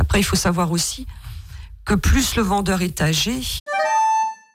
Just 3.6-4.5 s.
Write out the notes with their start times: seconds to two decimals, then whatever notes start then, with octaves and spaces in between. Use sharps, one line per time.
3.67 D5
3.73 G5
3.79 D#5
3.84 A5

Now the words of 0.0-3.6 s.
Après, il faut savoir aussi que plus le vendeur est âgé,